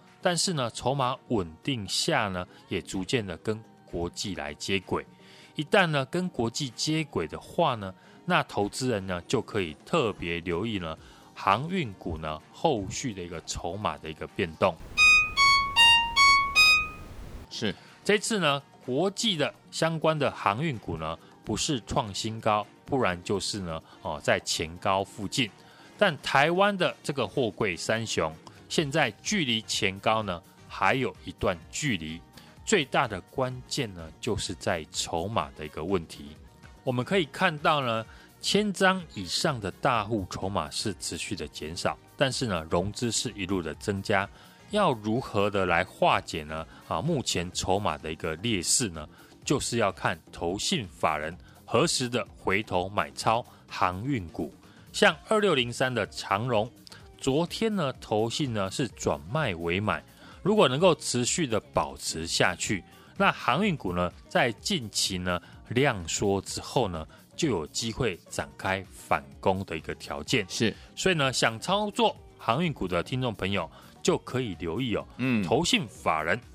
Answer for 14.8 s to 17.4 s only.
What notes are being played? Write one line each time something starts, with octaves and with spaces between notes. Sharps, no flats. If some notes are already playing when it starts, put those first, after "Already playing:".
D#6
C#6
A#5
C#6
D#6